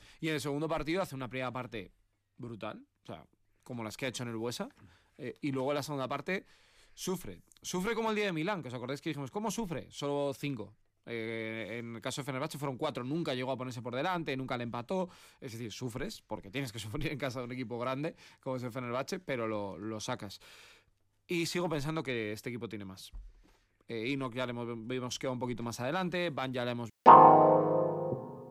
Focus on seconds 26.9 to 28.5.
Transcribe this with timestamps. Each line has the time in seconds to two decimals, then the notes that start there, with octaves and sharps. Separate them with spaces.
27.06 G#2 D#3 F3 A3 B3